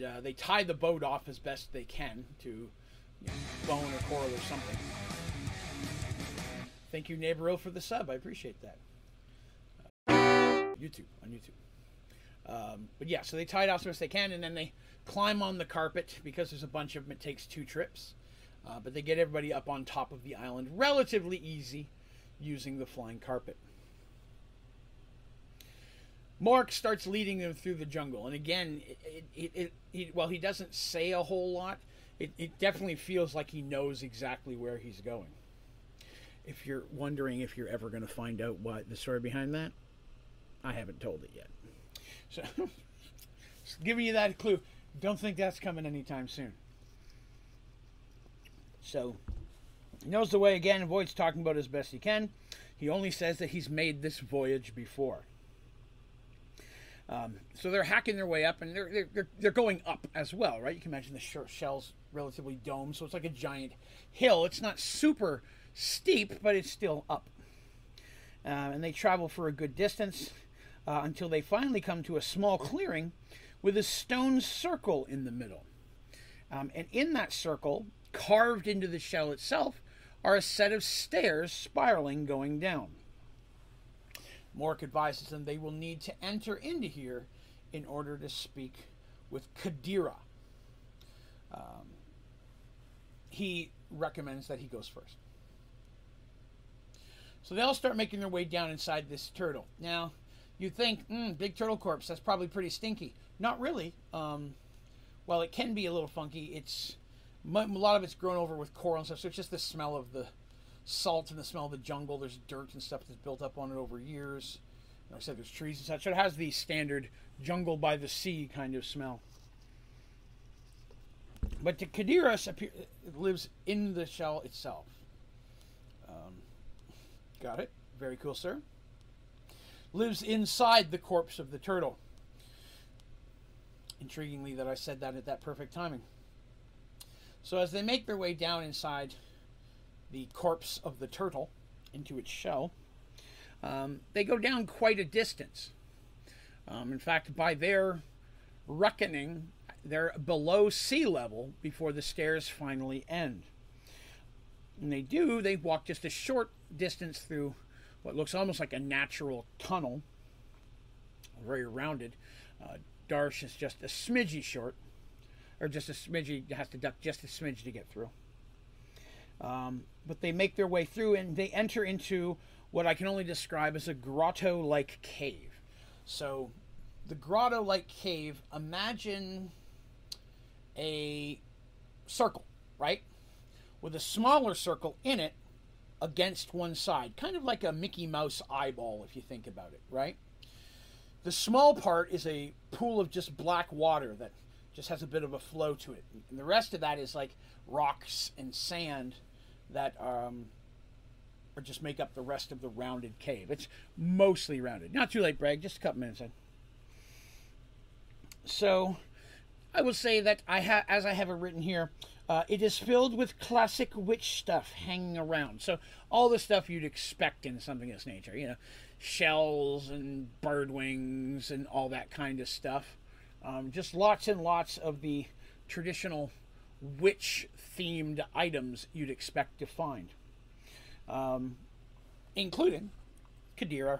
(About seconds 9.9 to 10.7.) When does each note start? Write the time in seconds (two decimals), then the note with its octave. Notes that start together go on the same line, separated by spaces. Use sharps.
10.08 B1 B3 G4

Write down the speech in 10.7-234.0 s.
YouTube on YouTube. Um, but yeah, so they tie it off as best they can, and then they climb on the carpet because there's a bunch of them. It takes two trips, uh, but they get everybody up on top of the island relatively easy using the flying carpet. Morik starts leading them through the jungle, and again, it, it, it, well, he doesn't say a whole lot. It, it definitely feels like he knows exactly where he's going. If you're wondering if you're ever going to find out what the story behind that, I haven't told it yet. So, giving you that clue. Don't think that's coming anytime soon. So, he knows the way again, avoids talking about it as best he can. He only says that he's made this voyage before. Um, so they're hacking their way up, and they're, they're, they're, going up as well, right? You can imagine the shell's relatively domed, so it's like a giant hill. It's not super steep, but it's still up. Uh, and they travel for a good distance uh, until they finally come to a small clearing with a stone circle in the middle. Um, and in that circle, carved into the shell itself, are a set of stairs spiraling going down. Morik advises them they will need to enter into here in order to speak with Kadira. Um, he recommends that he goes first. So they all start making their way down inside this turtle. Now, you think, mm, big turtle corpse, that's probably pretty stinky. Not really. Um, it can be a little funky. It's a lot of it's grown over with coral and stuff, so it's just the smell of the salt and the smell of the jungle. There's dirt and stuff that's built up on it over years. Like I said, there's trees and such. So it has the standard jungle by the sea kind of smell. But the appear, lives in the shell itself. Um, got it. Very cool, sir lives inside the corpse of the turtle. Intriguingly, that I said that at that perfect timing. So, as they make their way down inside the corpse of the turtle into its shell, um, they go down quite a distance. Um, in fact, by their reckoning, they're below sea level before the stairs finally end. And they do, they walk just a short distance through what looks almost like a natural tunnel, very rounded. Uh, Darsh is just a smidgy short, or just a smidgy, has to duck just a smidge to get through. Um, but they make their way through and they enter into what I can only describe as a grotto like cave. So, the grotto like cave, imagine a circle, right? With a smaller circle in it against one side, kind of like a Mickey Mouse eyeball, if you think about it, right? The small part is a pool of just black water that just has a bit of a flow to it. And the rest of that is like rocks and sand that um, or just make up the rest of the rounded cave. It's mostly rounded. Not too late, Bragg. Just a couple minutes in. So, I will say that I have, as I have it written here, uh, it is filled with classic witch stuff hanging around. So all the stuff you'd expect in something of this nature, you know, shells and bird wings and all that kind of stuff. Um, just lots and lots of the traditional witch themed items you'd expect to find, um, including Kadira